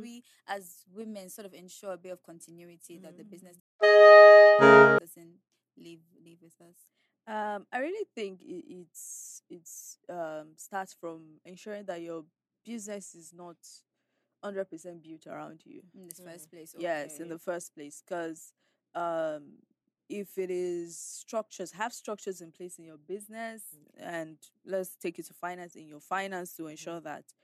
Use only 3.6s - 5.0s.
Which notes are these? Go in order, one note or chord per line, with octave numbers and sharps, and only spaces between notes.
G#4 D#5
C#3 A3 G#4 A#4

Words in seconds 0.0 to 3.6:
we, as women, sort of ensure a bit of continuity that the business Mm.